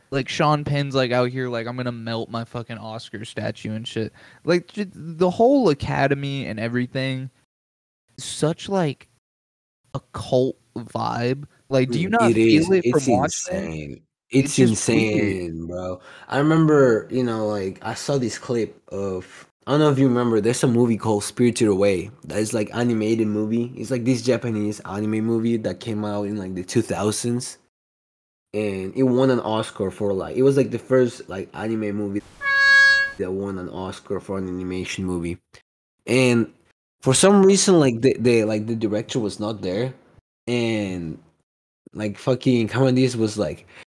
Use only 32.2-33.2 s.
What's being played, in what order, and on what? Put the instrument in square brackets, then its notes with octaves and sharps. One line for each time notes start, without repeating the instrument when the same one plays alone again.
[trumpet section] C#5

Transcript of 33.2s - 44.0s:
that won an Oscar for an animation movie, and for some reason like the, the like the director was not there, and like fucking Cameron was like